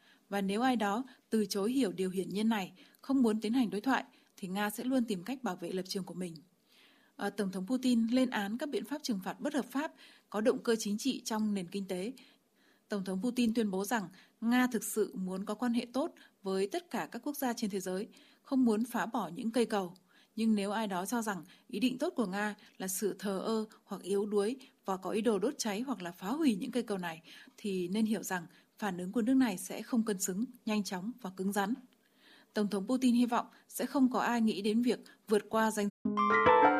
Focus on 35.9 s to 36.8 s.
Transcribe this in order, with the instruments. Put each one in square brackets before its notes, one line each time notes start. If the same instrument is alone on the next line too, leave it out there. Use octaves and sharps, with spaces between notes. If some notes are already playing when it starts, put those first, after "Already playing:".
[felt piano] G#3
[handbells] C6 D6
[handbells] A4 [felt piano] F6 A#6 B6
[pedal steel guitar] E4 A#4 A5 [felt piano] B4
[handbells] D4 C5 F6 [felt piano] B4 F#5